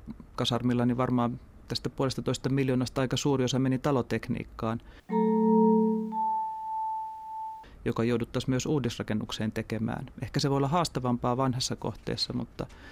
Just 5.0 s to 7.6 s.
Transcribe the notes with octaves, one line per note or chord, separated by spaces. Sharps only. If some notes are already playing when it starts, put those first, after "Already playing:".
F#3 A3 A4 A#5
A5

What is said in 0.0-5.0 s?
kasarmilla, niin varmaan tästä puolesta toista miljoonasta aika suuri osa meni talotekniikkaan,